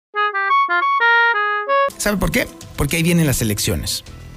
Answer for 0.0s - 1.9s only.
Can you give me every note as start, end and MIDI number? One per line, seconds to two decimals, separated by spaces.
0.16 0.27 68
0.34 0.48 67
0.50 0.64 85
0.69 0.78 65
0.81 0.97 85
1.00 1.33 70
1.34 1.62 68
1.68 1.86 73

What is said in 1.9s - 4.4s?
¿Sabe por qué? Porque ahí vienen las elecciones.